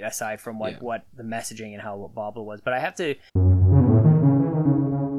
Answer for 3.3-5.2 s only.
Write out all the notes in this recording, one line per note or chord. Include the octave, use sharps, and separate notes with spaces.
F#2
F#2
C#3
B2
A2
D#3
C#3
E3
D#3
C#3
C#3
C#3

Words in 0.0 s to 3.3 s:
Aside from what, Yeah. what the messaging and how Bobble was. But I have to,